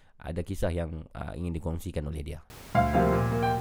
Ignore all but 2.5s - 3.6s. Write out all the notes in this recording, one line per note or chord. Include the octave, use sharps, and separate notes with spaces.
D2 F5
C3 F3 A#3 F5
A#2
A#3
G5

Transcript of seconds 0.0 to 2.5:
Ada kisah yang uh, ingin dikongsikan oleh dia.